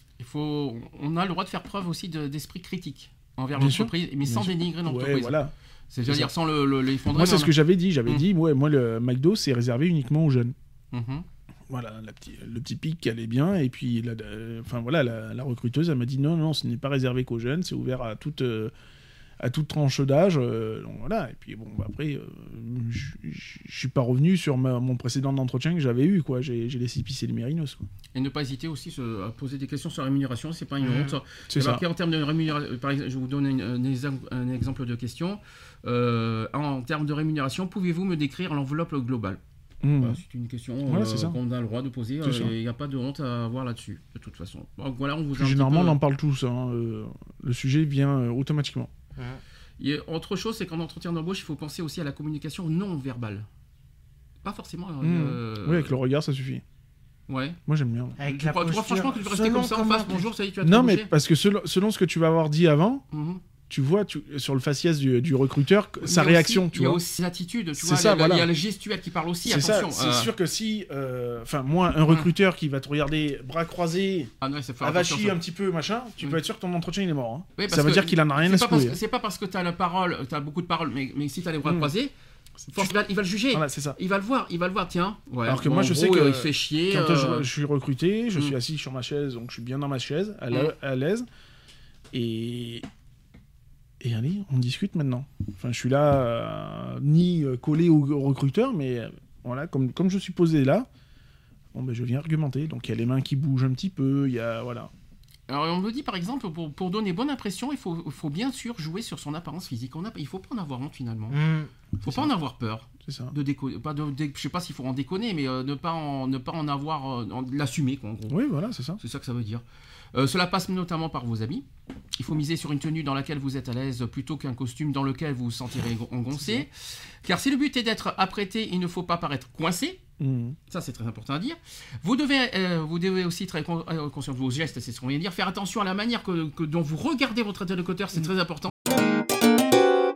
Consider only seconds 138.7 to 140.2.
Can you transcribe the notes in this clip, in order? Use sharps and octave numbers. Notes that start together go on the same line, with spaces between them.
E2 C4
D#3 G#3 A#3 D#4
G4 F5 G#5
A#3 D4 A4
C4 D#5
C#4 F#4 G4 B4 C5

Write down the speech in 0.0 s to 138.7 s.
Il faut, on a le droit de faire preuve aussi de- d'esprit critique envers l'entreprise, mais sans dénigrer Ouais, l'entreprise. voilà. C'est-à-dire C'est sans le, le, Moi, c'est ce que j'avais dit. J'avais Mm. dit, ouais, moi, le McDo, c'est réservé uniquement aux jeunes. Mhm. Voilà, la petit- le petit pic allait bien, et puis, la, enfin voilà, la, la recruteuse, elle m'a dit non, non, ce n'est pas réservé qu'aux jeunes, c'est ouvert à toute, euh, à toute tranche d'âge. euh, donc voilà. Et puis bon, bah, après, euh, je suis pas revenu sur ma- mon précédent entretien que j'avais eu, quoi. J'ai laissé pisser les mérinos, quoi. Et ne pas hésiter aussi à poser des questions sur la rémunération, c'est pas une honte. C'est Et ça. en termes de rémunération, par exemple, je vous donner une- un, exemple, un exemple de question. Euh, en termes de rémunération, pouvez-vous me décrire l'enveloppe globale? Mmh. C'est une question Voilà, euh, qu'on a le droit de poser. Euh, Il n'y a pas de honte à avoir là-dessus, de toute façon. Donc voilà, on vous généralement, peu- on en parle tous. hein, euh, le sujet vient euh, automatiquement. Et autre chose, c'est qu'en entretien d'embauche, il faut penser aussi à la communication non verbale. Pas forcément. euh, Mmh. Oui, avec le regard, ça suffit. Ouais. Moi, j'aime bien. Avec Tu la crois, tu crois posture, franchement que tu peux rester comme ça en face, bonjour, ça y est, tu vas te Non, mais parce que selon, selon ce que tu vas avoir dit avant, Mhm. Tu vois tu- sur le faciès du, du recruteur Mais sa aussi, réaction, tu Il y a aussi l'attitude, tu vois. ça, il y a- voilà. Il y a le gestuel qui parle aussi, attention. c'est euh, sûr que si, euh, enfin, moi, un recruteur qui va te regarder bras croisés, Ah non, avachi ça. un petit peu, machin, tu Mm. peux être sûr que ton entretien il est mort. hein. Oui, parce ça veut que dire qu'il en a rien à C'est se pas, parce couler. que- c'est pas parce que tu as la parole, tu as beaucoup de paroles, mais, mais si tu as les bras Mm. croisés, il, va, il va le juger. Voilà, ça. Il va le voir, il va le voir, tiens. Ouais, Alors que bon, moi, je sais que euh, il fait chier. Quand euh, je, je suis recruté, je Mm. suis assis sur ma chaise, donc je suis bien dans ma chaise, Mm. à l'aise. Et. Et allez, on discute maintenant. Enfin, je suis là, euh, ni euh, collé au, au recruteur, mais euh, voilà, comme, comme je suis posé là, bon, ben, je viens argumenter. Donc il y a les mains qui bougent un petit peu, il y a. Voilà. Alors on me dit par exemple, pour, pour donner bonne impression, il faut, faut bien sûr jouer sur son apparence physique. On a, il faut pas en avoir honte finalement. Mmh. Il faut C'est pas ça. en avoir peur. C'est ça. De déco- pas de, je sais pas s'il faut en déconner, mais euh, ne, pas en, ne pas en avoir, euh, l'assumer quoi en gros. Oui, voilà, c'est ça. C'est ça que ça veut dire. Euh, cela passe notamment par vos habits. Il faut miser sur une tenue dans laquelle vous êtes à l'aise plutôt qu'un costume dans lequel vous vous sentirez gon- engoncé. Car si le but est d'être apprêté, il ne faut pas paraître coincé. Mhm. Ça, c'est très important à dire. Vous devez, euh, vous devez aussi être con- euh, conscient de vos gestes, c'est ce qu'on vient de dire. Faire attention à la manière que, que- dont vous regardez votre interlocuteur, c'est très important